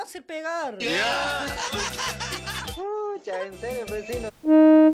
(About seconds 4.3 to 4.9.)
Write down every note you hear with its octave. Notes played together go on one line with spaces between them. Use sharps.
D#4